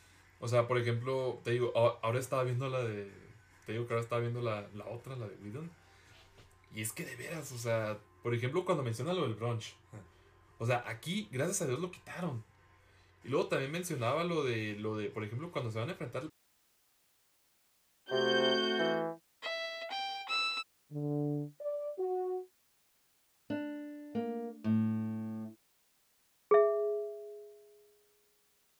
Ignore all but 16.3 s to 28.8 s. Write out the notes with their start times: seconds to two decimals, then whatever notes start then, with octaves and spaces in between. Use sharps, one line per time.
18.11 C3 A3 C4 F#4 G6
18.78 E3
19.42 E5
19.91 G5
20.28 E6
20.92 D3
21.61 D5
21.99 F#4
23.50 D4
24.15 A#3
24.64 A2
26.51 G#4 E5